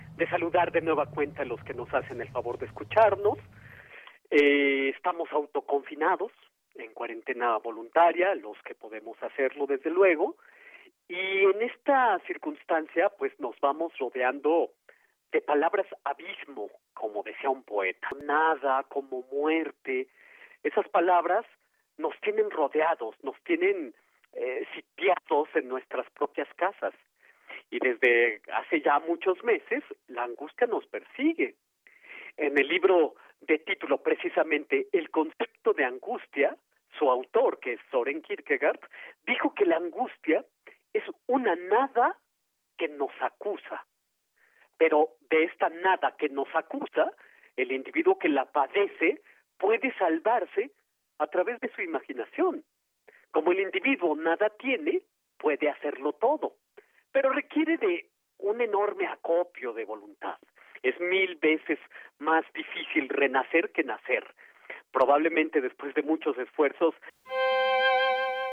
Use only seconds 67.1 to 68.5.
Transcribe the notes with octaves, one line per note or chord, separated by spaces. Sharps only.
C5 G5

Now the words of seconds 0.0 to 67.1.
de saludar de nueva cuenta a los que nos hacen el favor de escucharnos. Eh, estamos autoconfinados, en cuarentena voluntaria, los que podemos hacerlo desde luego, y en esta circunstancia pues nos vamos rodeando de palabras abismo, como decía un poeta, nada como muerte, esas palabras nos tienen rodeados, nos tienen eh, sitiados en nuestras propias casas. Y desde hace ya muchos meses la angustia nos persigue. En el libro de título precisamente El concepto de angustia, su autor, que es Soren Kierkegaard, dijo que la angustia es una nada que nos acusa. Pero de esta nada que nos acusa, el individuo que la padece puede salvarse a través de su imaginación. Como el individuo nada tiene, puede hacerlo todo, pero requiere de un enorme acopio de voluntad. Es mil veces más difícil renacer que nacer. Probablemente después de muchos esfuerzos